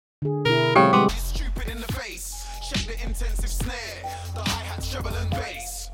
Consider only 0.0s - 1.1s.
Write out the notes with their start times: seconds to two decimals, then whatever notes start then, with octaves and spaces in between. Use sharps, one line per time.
0.22 D3 G#4
0.45 B2 E4 A#4
0.76 C#3 F#3 G#3 C4 G4 A4 G5
0.93 G3 G#3 B3 C6 D6